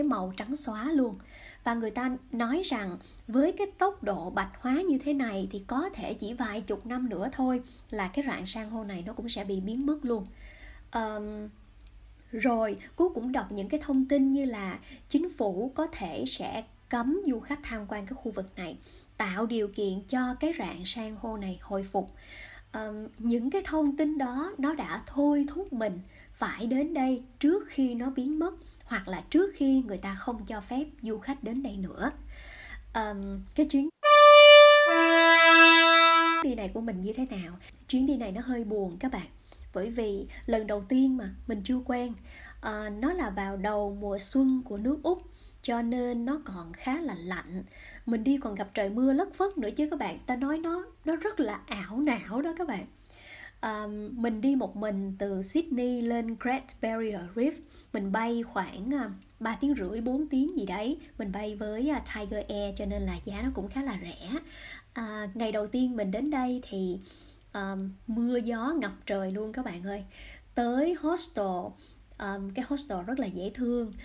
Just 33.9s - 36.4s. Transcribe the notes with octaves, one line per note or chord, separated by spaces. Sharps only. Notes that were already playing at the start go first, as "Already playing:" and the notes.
D5
E4